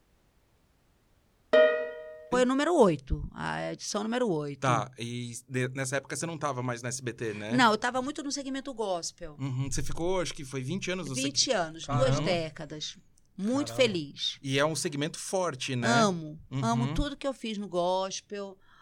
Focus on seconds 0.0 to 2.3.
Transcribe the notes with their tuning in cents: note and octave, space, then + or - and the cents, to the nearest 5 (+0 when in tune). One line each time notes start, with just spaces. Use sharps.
A#4 +45 D#5 +0